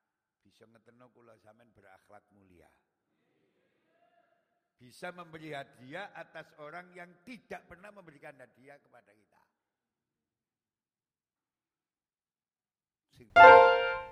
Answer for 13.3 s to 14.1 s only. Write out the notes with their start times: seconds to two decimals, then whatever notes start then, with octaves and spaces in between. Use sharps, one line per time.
13.36 F5
13.40 A5
13.43 C5
13.47 A#4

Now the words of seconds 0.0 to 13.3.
bisa ngeteno kula sampean berakhlak mulia. Bisa memberi hadiah atas orang yang tidak pernah memberikan hadiah kepada kita. Sing